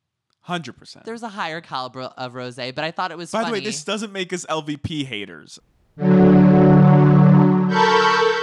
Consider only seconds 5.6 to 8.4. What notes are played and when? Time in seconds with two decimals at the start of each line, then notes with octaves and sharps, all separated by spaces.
5.96 D3 F#3
7.67 A4 A#4 A5 B5 C#6 G6